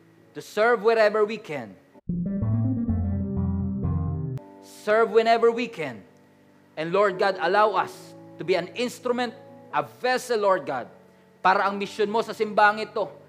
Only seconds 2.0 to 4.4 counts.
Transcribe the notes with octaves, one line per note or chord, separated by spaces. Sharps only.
F3
G3
A2 A3
A#3
C4
A#3
F2 A3
G3
C3
G3
F2
C3
F2 D#3
C3